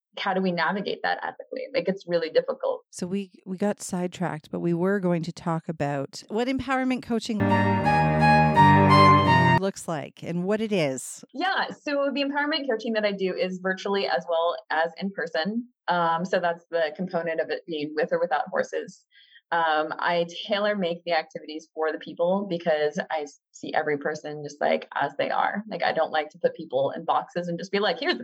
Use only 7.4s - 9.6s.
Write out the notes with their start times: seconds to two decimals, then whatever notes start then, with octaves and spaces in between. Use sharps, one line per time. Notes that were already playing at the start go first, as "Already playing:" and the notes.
Already playing: G#2 G3 A#3 D4
7.50 A#5
7.84 D#2 D#3 A#3 G#5
8.20 G#5
8.55 G2 D3 G3 A#5
8.90 C6
9.26 C3 F3 A#5